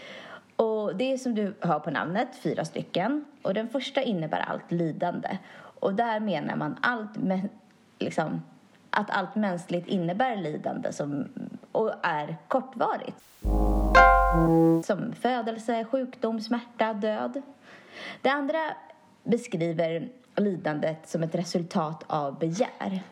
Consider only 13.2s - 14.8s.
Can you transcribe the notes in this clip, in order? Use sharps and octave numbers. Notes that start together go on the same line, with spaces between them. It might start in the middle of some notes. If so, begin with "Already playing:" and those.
G1 C2 G#2
C5 F5 G5
E3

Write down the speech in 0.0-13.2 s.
Och det är som du hör på namnet, fyra stycken. Och den första innebär allt lidande. Och där menar man allt, liksom, att allt mänskligt innebär lidande som, och är kortvarigt.